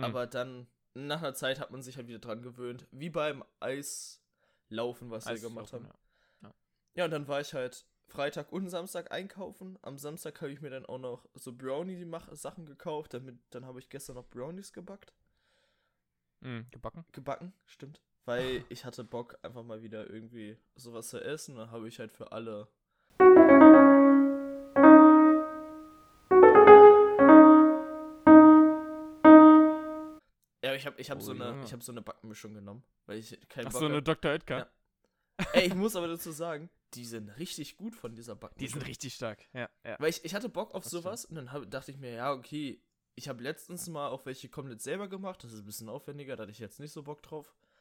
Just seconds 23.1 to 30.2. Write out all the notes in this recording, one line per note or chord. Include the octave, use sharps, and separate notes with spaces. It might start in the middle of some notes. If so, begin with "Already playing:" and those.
F#4
E4
C#4
D#4
C#4
C#4
D#4
F#4
A4
G#4
G#4
C#4
D#4
D#4
D#4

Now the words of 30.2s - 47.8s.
Ja, ich habe ich hab Oh, so, eine, Junge. ich hab so eine Backmischung genommen. Weil ich keinen Ach Bock so, eine hab- Dr. Oetker. Ja. Ey, ich muss aber dazu sagen, die sind richtig gut von dieser Backmischung. Die sind richtig stark. Ja, ja. Weil ich, ich hatte Bock auf Das sowas und dann hab, dachte ich mir, ja, okay, ich habe letztens mal auch welche komplett selber gemacht. Das ist ein bisschen aufwendiger, da hatte ich jetzt nicht so Bock drauf.